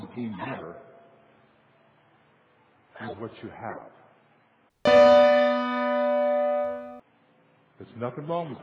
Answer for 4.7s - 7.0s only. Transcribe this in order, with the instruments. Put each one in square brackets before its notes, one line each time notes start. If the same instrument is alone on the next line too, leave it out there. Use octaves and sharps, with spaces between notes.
[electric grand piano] B3 D5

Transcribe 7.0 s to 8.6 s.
There's nothing wrong with